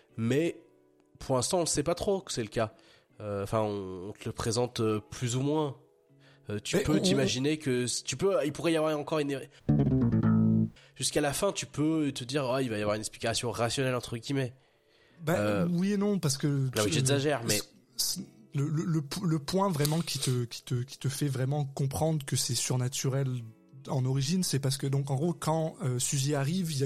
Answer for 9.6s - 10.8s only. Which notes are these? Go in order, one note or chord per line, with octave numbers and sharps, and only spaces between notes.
D2 D3
C#2 C#3
B2
C2 C3
A#1 A#2
A1 A2
A1 A2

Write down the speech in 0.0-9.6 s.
mais pour l'instant on ne sait pas trop que c'est le cas. Euh, Enfin, on, on te le présente euh, plus ou moins. Euh, tu Mais peux on- t'imaginer que tu peux, il pourrait y avoir encore une